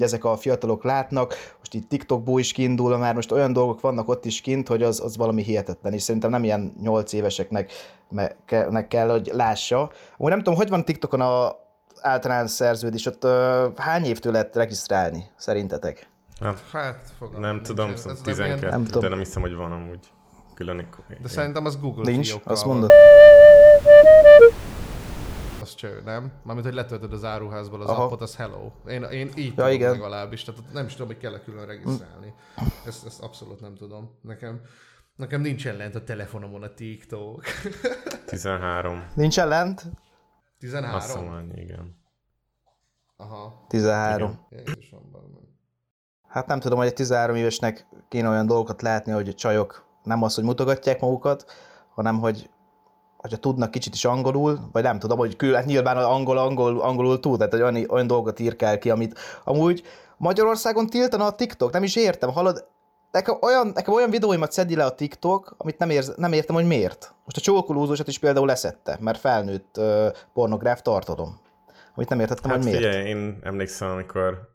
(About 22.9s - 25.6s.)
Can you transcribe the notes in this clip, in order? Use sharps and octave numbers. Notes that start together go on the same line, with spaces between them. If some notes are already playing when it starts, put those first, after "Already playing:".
Already playing: D5
D5
D#5
D5
A#4